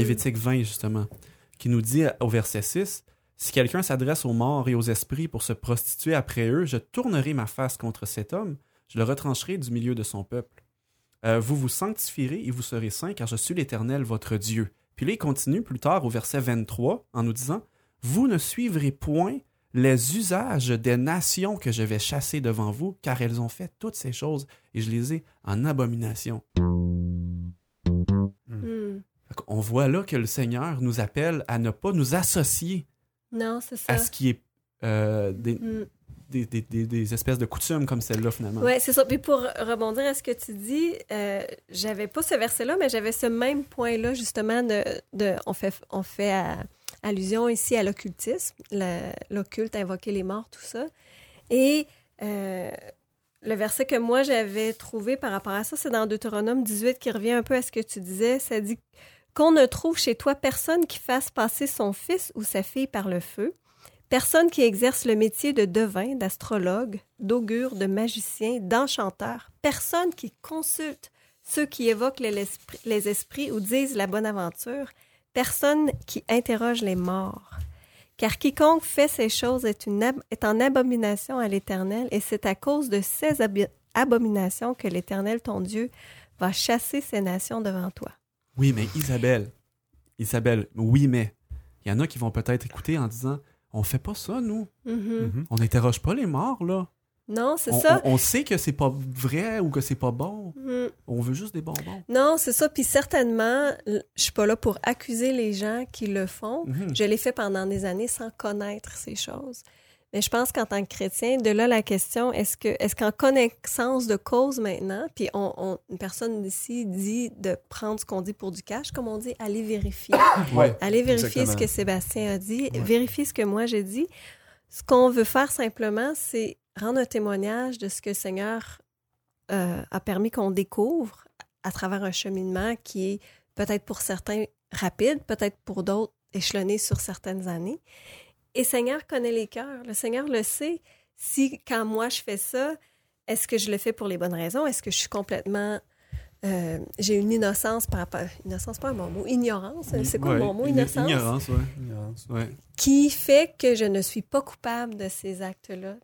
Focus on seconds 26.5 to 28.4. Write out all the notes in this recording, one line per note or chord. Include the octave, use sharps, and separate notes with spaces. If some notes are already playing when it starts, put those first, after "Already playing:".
F2
F2
G2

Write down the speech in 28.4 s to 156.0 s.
Mhm. On voit là que le Seigneur nous appelle à ne pas nous associer Non, c'est ça. à ce qui est euh, des, Mhm. Des, espèces de coutumes comme celle-là, finalement. Ouais, c'est ça. Puis pour rebondir à ce que tu dis, euh, j'avais pas ce verset-là, mais j'avais ce même point-là, justement, de, on fait, on fait à- allusion ici à l'occultisme, l'occulte, invoquer les morts, tout ça. Et euh, le verset que moi j'avais trouvé par rapport à ça, c'est dans Deutéronome 18 qui revient un peu à ce que tu disais. Ça dit qu'on ne trouve chez toi personne qui fasse passer son fils ou sa fille par le feu, personne qui exerce le métier de devin, d'astrologue, d'augure, de magicien, d'enchanteur, personne qui consulte ceux qui évoquent les, esprits, ou disent la bonne aventure, personne qui interroge les morts. Car quiconque fait ces choses est, une en abomination à l'Éternel, et c'est à cause de ces abominations que l'Éternel, ton Dieu, va chasser ces nations devant toi. Oui, mais Isabelle, Isabelle, oui, mais il y en a qui vont peut-être écouter en disant on fait pas ça, nous. Mhm. On n'interroge pas les morts, là. Non, c'est On, ça. on- on sait que c'est pas vrai ou que c'est pas bon. Mm. On veut juste des bonbons. Non, c'est ça. Puis certainement, je suis pas là pour accuser les gens qui le font. Je l'ai fait pendant des années sans connaître ces choses. Mais je pense qu'en tant que chrétien, de là la question, est-ce que est-ce qu'en connaissance de cause maintenant, puis on, on- une personne ici dit de prendre ce qu'on dit pour du cash, comme on dit, aller vérifier. Ouais. Allez vérifier Exactement. ce que Sébastien a dit, Ouais. vérifier ce que moi j'ai dit. Ce qu'on veut faire simplement, c'est rendre un témoignage de ce que le Seigneur euh, a permis qu'on découvre à travers un cheminement qui est peut-être pour certains rapide, peut-être pour d'autres échelonné sur certaines années. Et Seigneur connaît les cœurs. Le Seigneur le sait. Si, quand moi je fais ça, est-ce que je le fais pour les bonnes raisons? Est-ce que je suis complètement euh, j'ai une innocence par rapport. Innocence, pas un bon mot. Ignorance. C'est quoi Ouais, le bon mot? Innocence? Ignorance, ouais. Ignorance. ouais. Qui fait que je ne suis pas coupable de ces actes-là.